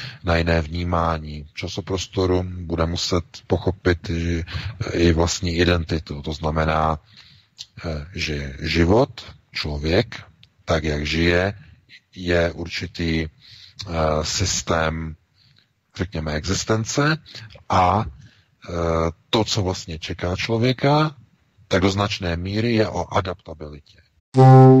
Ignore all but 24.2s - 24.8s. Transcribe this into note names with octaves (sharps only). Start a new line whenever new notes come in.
C3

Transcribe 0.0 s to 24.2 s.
na jiné vnímání časoprostoru, bude muset pochopit i vlastní identitu. To znamená, eh, že život, člověk, tak jak žije, je určitý uh, systém, řekněme, existence a Eh, to, co vlastně čeká člověka, tak do značné míry je o adaptabilitě.